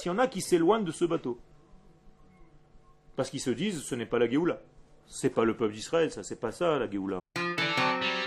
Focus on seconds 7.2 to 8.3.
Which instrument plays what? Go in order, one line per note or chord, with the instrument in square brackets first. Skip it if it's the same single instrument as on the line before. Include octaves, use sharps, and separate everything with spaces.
[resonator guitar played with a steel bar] F3
[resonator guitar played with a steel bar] E3 [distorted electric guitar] A4 D5
[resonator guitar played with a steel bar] F#3 C4
[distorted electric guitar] G3